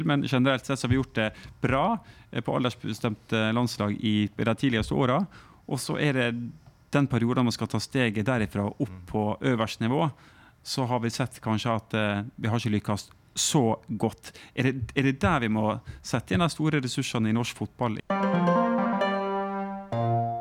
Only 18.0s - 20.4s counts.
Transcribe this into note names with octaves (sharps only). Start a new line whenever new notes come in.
G3 D5
C5
F3 A#4
C5
A#3
G3
A#3
G3
D5
A#2 F5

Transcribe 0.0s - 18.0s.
Men generelt sett så har vi gjort det bra på aldersbestemte landslag i, i de tidligste åra. Og så er det den perioden man skal ta steget derifra opp mm. på øverste nivå, så har vi sett kanskje at uh, vi har ikke lykkes så godt. Er det, er det, der vi må sette inn de store ressursene i norsk fotball